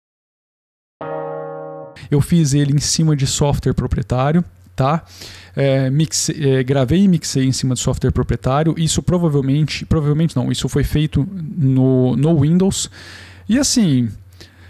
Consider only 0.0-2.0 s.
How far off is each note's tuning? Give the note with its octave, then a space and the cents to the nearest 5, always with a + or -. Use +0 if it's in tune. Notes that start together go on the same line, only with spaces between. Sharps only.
D#3 +0 C#4 +0 D#5 +15